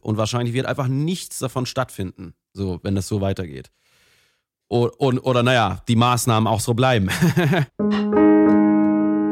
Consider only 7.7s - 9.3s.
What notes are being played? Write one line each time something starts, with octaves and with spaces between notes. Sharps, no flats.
G#3
D#4 G#4
G#3